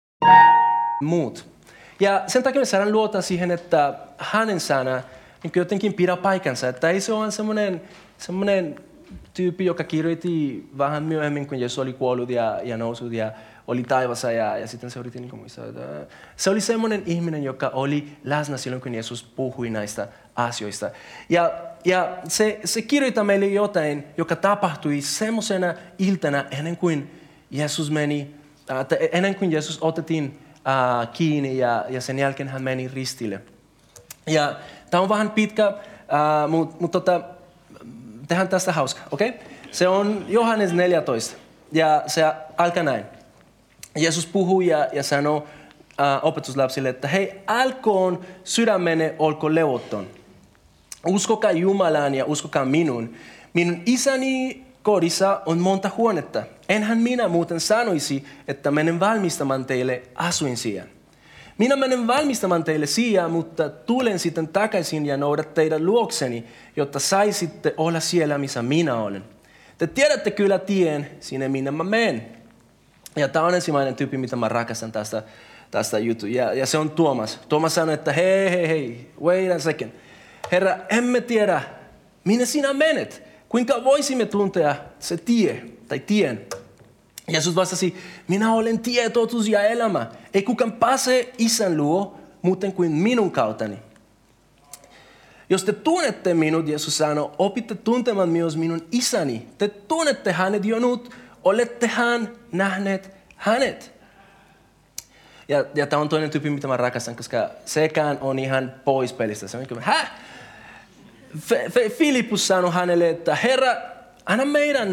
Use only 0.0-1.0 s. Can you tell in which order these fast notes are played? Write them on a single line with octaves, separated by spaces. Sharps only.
A#5 G#6 F#5 A#6 G#5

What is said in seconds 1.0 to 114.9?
muut. Ja sen takia me saadaan luota siihen, että hänen sana niin jotenkin pidä paikansa. Että ei se ole semmoinen, semmoinen tyyppi, joka kirjoitti vähän myöhemmin, kun Jeesus oli kuollut ja, ja noussut ja oli taivassa ja, ja sitten yritti niin muistaa. Se oli semmoinen ihminen, joka oli läsnä silloin, kun Jeesus puhui näistä asioista. Ja, ja se, se kirjoittaa meille jotain, joka tapahtui semmoisena iltana ennen kuin Jeesus meni, äh, ennen kuin Jeesus otettiin kiinni ja, ja sen jälkeen hän meni ristille. Ja tämä on vähän pitkä, mutta mut tota, tehdään tästä hauska, okei? Okay? Se on Johannes 14 ja se alkaa näin. Jeesus puhuu ja, ja sanoo äh, opetuslapsille, että hei, älkoon sydämenne olko levoton. Uskokaa Jumalaan ja uskokaa minun. Minun isäni kodissa on monta huonetta. Enhän minä muuten sanoisi, että menen valmistamaan teille asuin sijaan. Minä menen valmistamaan teille sijaa, mutta tulen sitten takaisin ja noudat teidän luokseni, jotta saisitte olla siellä, missä minä olen. Te tiedätte kyllä tien sinne, minne mä menen. Ja tämä on ensimmäinen tyyppi, mitä mä rakastan tästä, tästä jutu. Ja, ja se on Tuomas. Tuomas sanoi, että hei, hei, hei, wait a second. Herra, emme tiedä, minne sinä menet. Kuinka voisimme tuntea se tie tai tien? Jeesus vastasi, minä olen tie, totuus ja elämä. Ei kukaan pääse isän luo muuten kuin minun kautani. Jos te tunnette minut, Jeesus sanoi, opitte tuntemaan myös minun isäni. Te tunnette hänet jo nyt, olettehan nähneet hänet. Ja, ja tämä on toinen tyyppi, mitä mä rakastan, koska sekään on ihan pois pelistä. Se on niin hä? Filippus sanoi hänelle, että Herra, anna meidän